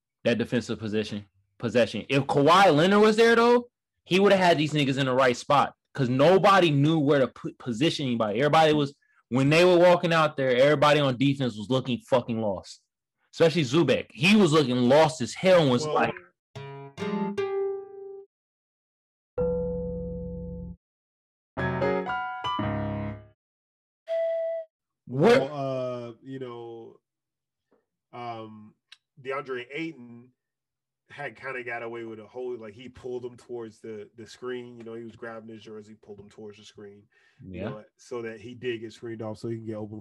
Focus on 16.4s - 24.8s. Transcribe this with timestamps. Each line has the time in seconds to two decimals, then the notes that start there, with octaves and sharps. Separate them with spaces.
16.56 C#3
16.98 F3 G3 G#3
17.38 G4 G#4
19.38 F#1 C2 F3 B4
21.57 F1 C3 F#3 G#6
21.81 F#3 C#4 F#4 G#4 A#4
22.06 F#5 B5 F6
22.44 B5 D6 F#7
22.59 C#2 G#2
24.08 E5